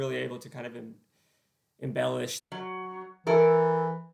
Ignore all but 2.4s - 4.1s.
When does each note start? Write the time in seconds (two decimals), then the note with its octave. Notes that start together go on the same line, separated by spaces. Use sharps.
2.52 F#3
3.27 E3 E4 A4 A#4